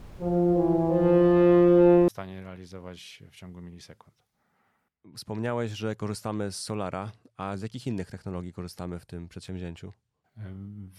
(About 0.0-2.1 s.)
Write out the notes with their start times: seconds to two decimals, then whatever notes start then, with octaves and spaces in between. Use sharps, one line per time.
0.20 F3
0.55 E3
0.90 F3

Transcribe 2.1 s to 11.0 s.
stanie realizować w ciągu milisekund. Wspomniałeś, że korzystamy z Solara, a z jakich innych technologii korzystamy w tym przedsięwzięciu? W